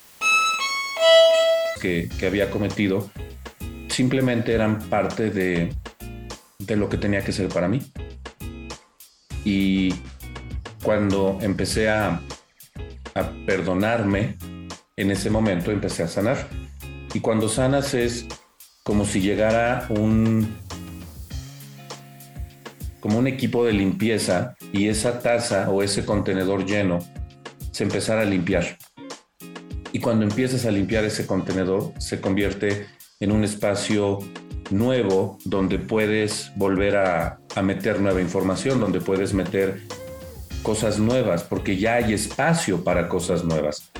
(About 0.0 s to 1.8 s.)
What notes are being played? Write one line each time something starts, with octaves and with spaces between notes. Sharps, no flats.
E6
C#6
E5 B5
E5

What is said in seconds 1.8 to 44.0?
que, había cometido simplemente eran parte de, de lo que tenía que ser para mí. Y cuando empecé a, perdonarme, en ese momento empecé a sanar. Y cuando sanas es como si llegara un como un equipo de limpieza y esa taza o ese contenedor lleno se empezara a limpiar. Y cuando empiezas a limpiar ese contenedor, se convierte en un espacio nuevo donde puedes volver a, a, meter nueva información, donde puedes meter cosas nuevas, porque ya hay espacio para cosas nuevas.